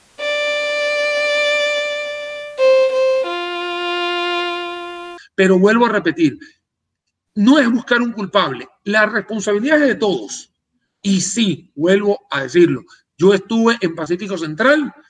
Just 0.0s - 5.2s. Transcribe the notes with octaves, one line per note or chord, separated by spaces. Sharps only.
D5
C5
C5
F4